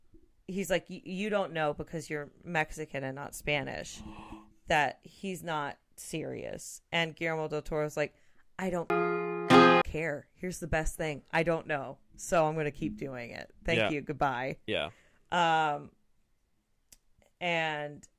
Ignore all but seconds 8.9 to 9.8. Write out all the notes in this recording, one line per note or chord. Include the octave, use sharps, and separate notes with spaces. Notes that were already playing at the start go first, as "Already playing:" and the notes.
Already playing: F3 F4 G#4
F3 C4 F4 G#4